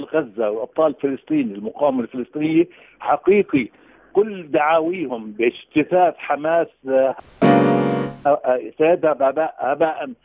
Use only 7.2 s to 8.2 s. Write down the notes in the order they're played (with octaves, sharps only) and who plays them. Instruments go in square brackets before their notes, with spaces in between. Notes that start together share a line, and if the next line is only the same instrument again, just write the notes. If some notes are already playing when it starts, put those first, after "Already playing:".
[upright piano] C#3 F#3 G#3 A#3 B3 D4